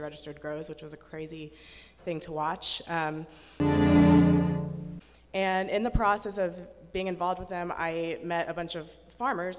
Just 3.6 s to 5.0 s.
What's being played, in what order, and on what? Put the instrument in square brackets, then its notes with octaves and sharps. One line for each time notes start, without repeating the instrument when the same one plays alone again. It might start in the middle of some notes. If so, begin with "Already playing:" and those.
Already playing: [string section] F2 D3 G#3 D4